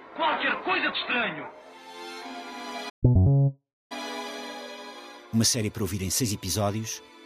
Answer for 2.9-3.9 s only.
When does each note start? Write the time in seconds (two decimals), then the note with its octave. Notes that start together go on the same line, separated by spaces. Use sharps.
3.04 B2
3.15 F#2
3.26 C#3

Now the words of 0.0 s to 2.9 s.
Qualquer coisa de estranho!